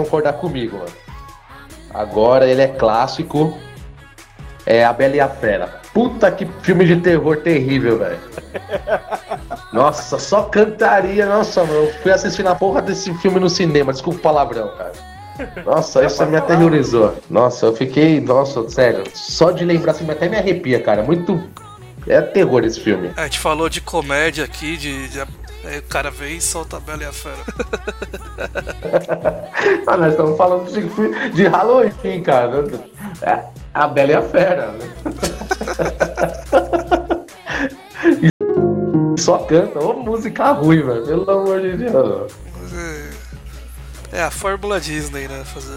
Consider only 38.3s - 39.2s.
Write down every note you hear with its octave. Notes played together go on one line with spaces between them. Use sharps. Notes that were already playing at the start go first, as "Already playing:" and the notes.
G#4
F#4
G#1 F4
D#3